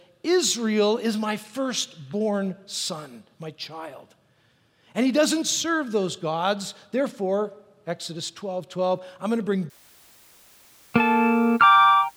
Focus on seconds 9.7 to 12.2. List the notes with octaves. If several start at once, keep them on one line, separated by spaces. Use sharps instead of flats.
A#3 A4 A5
G5 A#5 D6 F6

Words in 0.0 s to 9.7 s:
Israel is my firstborn son, my child. And he doesn't serve those gods. Therefore, Exodus 12 12, I'm going to bring